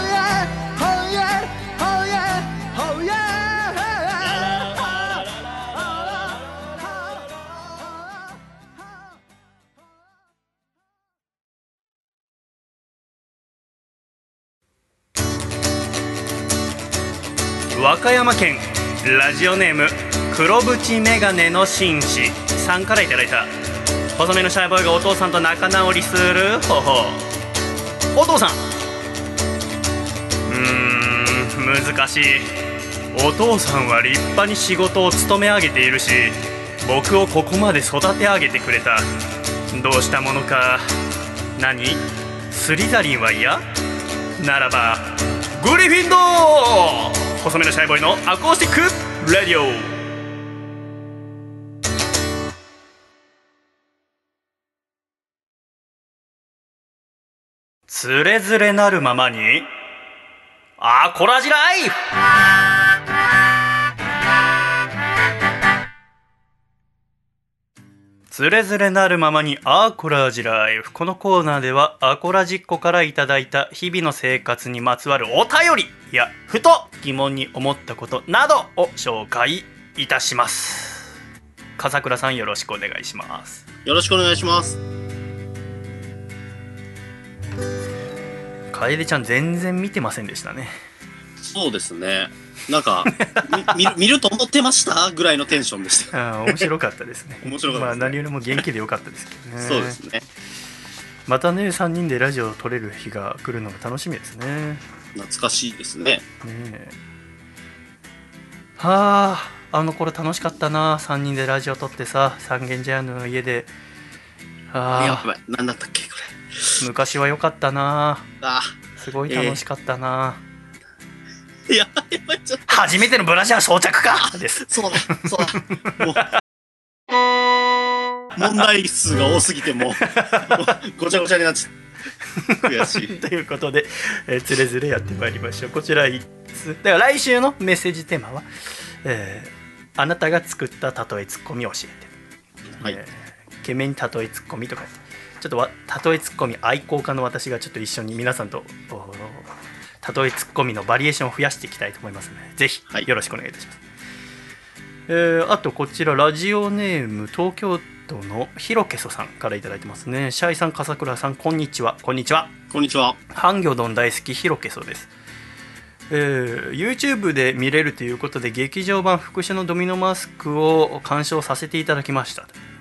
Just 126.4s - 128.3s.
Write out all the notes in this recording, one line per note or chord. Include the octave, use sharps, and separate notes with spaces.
B3 B5